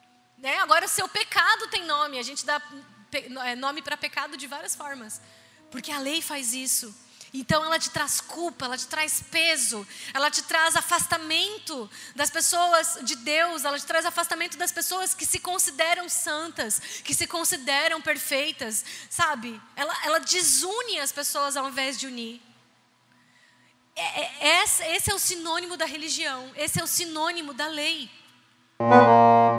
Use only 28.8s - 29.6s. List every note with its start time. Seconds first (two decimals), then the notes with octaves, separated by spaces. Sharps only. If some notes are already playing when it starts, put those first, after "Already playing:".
Already playing: A#2
28.90 B3 B4
29.05 A#3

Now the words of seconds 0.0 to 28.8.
Né? Agora o seu pecado tem nome. A gente dá é, nome para pecado de várias formas. Porque a lei faz isso. Então ela te traz culpa, ela te traz peso, ela te traz afastamento das pessoas de Deus, ela te traz afastamento das pessoas que se consideram santas, que se consideram perfeitas, sabe? Ela, ela desune as pessoas ao invés de unir. É, é, esse é o sinônimo da religião, esse é o sinônimo da lei.